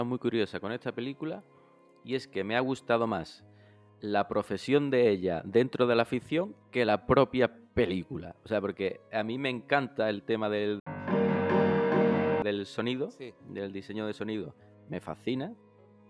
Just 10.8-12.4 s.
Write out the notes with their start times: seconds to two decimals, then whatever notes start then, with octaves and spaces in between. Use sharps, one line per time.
10.86 G1
11.08 F#2 D#3 G3 A#3
11.28 G1
11.50 F#2 D#3 G3 A#3
11.71 G1
11.92 F#2 D#3 G3 A#3
12.12 G1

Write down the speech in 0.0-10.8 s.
muy curiosa con esta película y es que me ha gustado más la profesión de ella dentro de la ficción que la propia película. O sea, porque a mí me encanta el tema del,